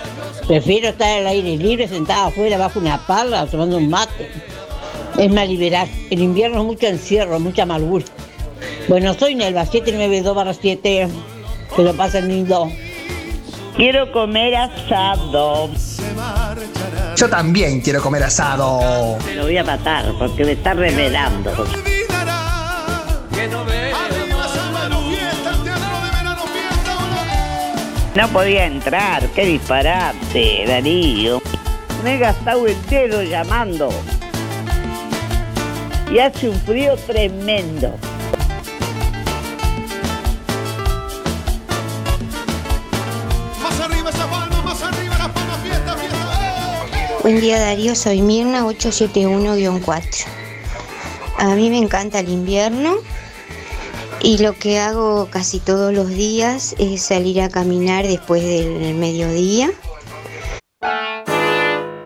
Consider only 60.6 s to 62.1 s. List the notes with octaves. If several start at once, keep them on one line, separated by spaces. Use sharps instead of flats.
A3 F#5 G#5 F6
G#1 D4 F4 G#4 B4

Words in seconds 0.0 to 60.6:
Prefiero estar al aire libre, sentada afuera bajo una pala, tomando un mate. Es más liberal. El invierno es mucho encierro, mucha amargura. Bueno, soy Nelva, 792 7. Que lo pasen lindo. Quiero comer asado. Yo también quiero comer asado. Lo voy a matar porque me está revelando. No podía entrar, qué disparate, Darío. Me he gastado el dedo llamando. Y hace un frío tremendo. Buen día Darío, soy Mirna 871-4. A mí me encanta el invierno y lo que hago casi todos los días es salir a caminar después del mediodía,